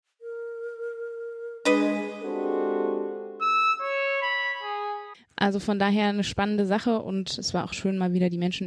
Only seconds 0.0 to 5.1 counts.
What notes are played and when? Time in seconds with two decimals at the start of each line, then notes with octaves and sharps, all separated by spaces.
0.21 A#4
1.65 G#3 D4 B4 D#5
2.23 G#3 C4 D4 F#4 G4 A4
3.42 E6
3.81 C#5
4.22 B5
4.63 G#4